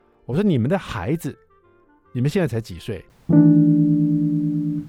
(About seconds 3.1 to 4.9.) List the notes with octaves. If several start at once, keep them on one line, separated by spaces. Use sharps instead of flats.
D#3 E3 A3 D4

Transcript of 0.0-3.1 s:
我说你们的孩子，你们现在才几岁？